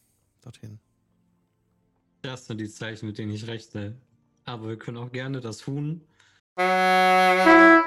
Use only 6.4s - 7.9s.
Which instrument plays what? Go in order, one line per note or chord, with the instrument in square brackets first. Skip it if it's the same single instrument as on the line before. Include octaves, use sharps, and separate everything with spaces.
[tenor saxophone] F#3
[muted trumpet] E4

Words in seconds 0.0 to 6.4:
Dorthin. Das sind die Zeichen, mit denen ich rechne. Aber wir können auch gerne das Huhn